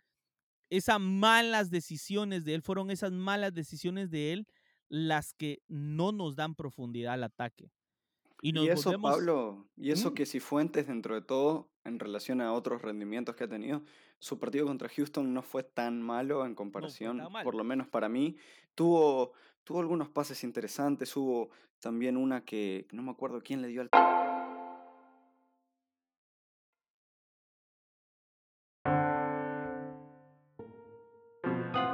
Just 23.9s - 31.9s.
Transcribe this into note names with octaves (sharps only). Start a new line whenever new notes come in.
C4 F4 A4
D3 C4
A#4
B2 F3
E3 C4 F4 F#5 D#6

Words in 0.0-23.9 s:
esas malas decisiones de él, fueron esas malas decisiones de él las que no nos dan profundidad al ataque. Y, eso, Pablo, y eso que si Fuentes, dentro de todo, en relación a otros rendimientos que ha tenido, su partido contra Houston no fue tan malo en comparación, por lo menos para mí. Tuvo, tuvo algunos pases interesantes, hubo también una que no me acuerdo quién le dio el